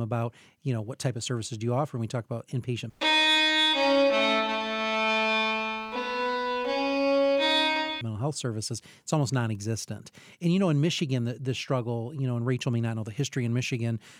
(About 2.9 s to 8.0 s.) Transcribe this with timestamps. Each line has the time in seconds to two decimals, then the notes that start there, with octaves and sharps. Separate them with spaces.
3.01 D#4
3.75 C#4
4.11 A3
4.47 A3
5.93 B3
6.67 C#4
7.40 D#4